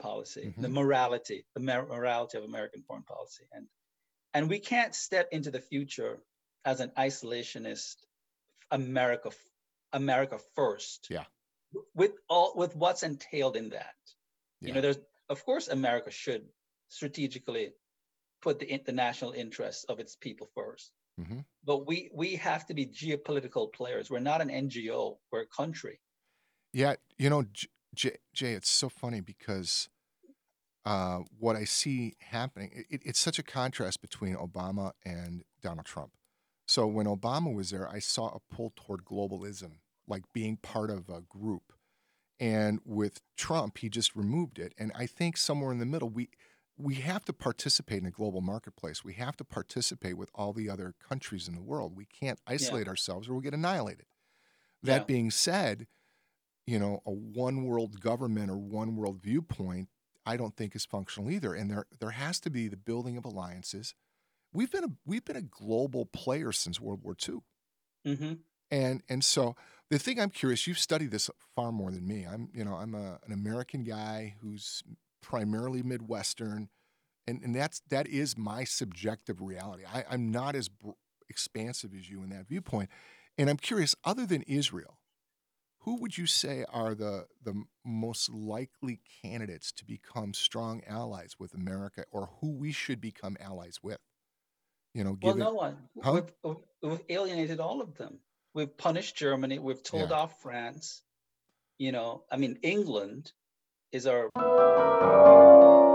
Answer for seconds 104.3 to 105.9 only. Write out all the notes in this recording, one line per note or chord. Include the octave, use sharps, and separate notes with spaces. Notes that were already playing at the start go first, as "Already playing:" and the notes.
B3 E5
G4 E5
A#4 B5 D6
F#2 C#3 G3
C#4 F4 F#4 D5
A#5